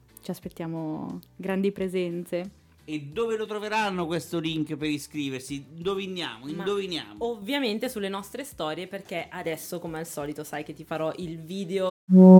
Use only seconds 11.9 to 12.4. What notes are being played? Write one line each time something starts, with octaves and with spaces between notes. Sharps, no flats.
F#3